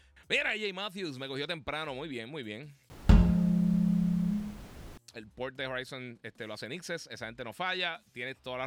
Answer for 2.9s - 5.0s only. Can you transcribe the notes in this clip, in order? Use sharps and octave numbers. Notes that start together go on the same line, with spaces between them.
F3 G#3